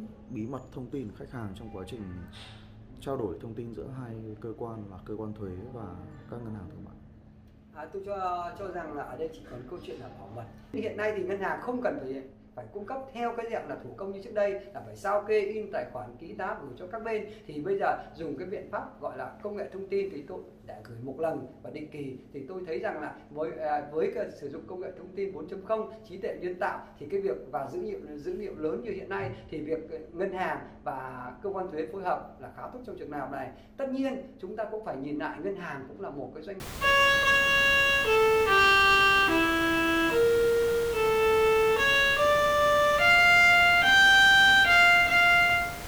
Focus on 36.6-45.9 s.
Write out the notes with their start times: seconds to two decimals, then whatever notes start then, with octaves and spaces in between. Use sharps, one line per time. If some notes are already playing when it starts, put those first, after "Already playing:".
36.83 C#5
37.25 C#5
38.06 A4
38.47 G4
39.30 E4
40.13 A#4
40.95 A4
41.78 C#5
42.18 D5
43.01 F5
43.84 G5
44.67 F5
45.08 F5